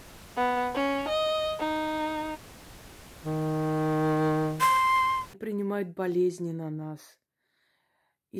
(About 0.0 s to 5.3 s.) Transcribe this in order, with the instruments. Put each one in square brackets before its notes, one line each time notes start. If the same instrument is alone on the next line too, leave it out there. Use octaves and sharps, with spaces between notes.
[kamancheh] B3
C#4
D#5
D#4
[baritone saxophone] D#3
[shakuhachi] C6